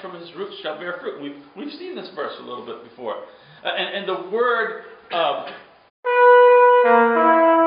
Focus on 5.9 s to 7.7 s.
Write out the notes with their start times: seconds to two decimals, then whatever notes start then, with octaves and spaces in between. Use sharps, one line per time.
6.06 B4
6.50 B4
6.84 A#3
7.15 E4